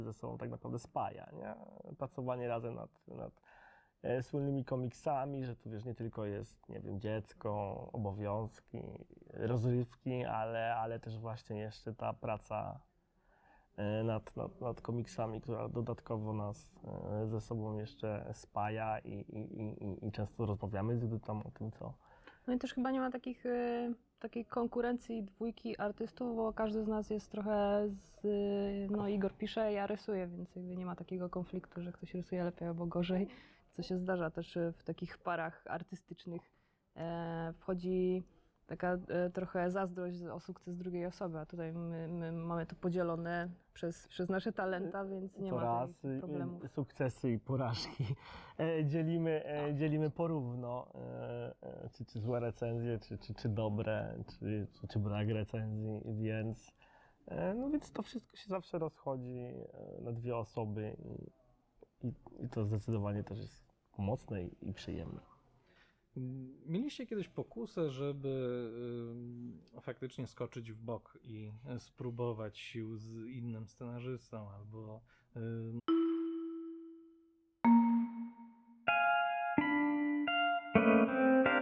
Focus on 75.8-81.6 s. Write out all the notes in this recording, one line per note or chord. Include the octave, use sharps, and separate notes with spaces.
E4
A#3
F5 G#5
D4 B5
F5
A3 A#3 C#4 B4 D#5
C4
D4 G4 A#4 C5 F5